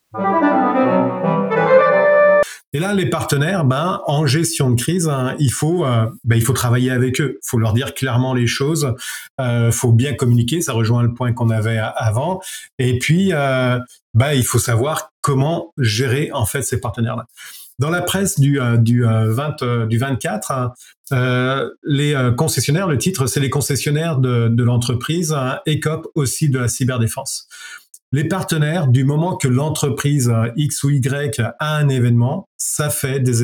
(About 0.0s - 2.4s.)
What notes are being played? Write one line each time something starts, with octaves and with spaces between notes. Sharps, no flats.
A2 G3
G4
E4
D4
A2 G3 C4
B3
C4
B2 F#3
C3 E3 G3
A4
A2 E3 G3 B4
C5
D5
C3 F#3 D5
A2 F#3